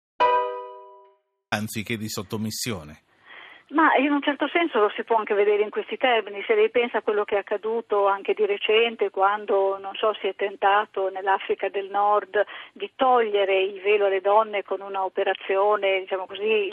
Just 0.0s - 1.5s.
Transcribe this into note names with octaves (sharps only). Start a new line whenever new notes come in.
G4 B4 D#5 B5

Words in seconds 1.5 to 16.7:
anziché di sottomissione? Ma in un certo senso lo si può anche vedere in questi termini, se lei pensa a quello che è accaduto anche di recente quando, non so, si è tentato nell'Africa del Nord di togliere il velo alle donne con una operazione, diciamo così,